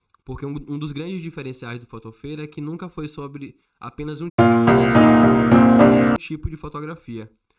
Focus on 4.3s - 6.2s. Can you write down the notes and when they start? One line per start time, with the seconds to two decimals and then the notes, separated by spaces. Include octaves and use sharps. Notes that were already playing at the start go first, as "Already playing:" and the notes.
4.38 A#2 F4
4.67 C2
4.95 A#2 D#4
5.23 C2
5.51 A#2 C4
5.79 C2 D4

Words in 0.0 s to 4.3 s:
Porque um, um dos grandes diferenciais do Fotofeira é que nunca foi sobre apenas um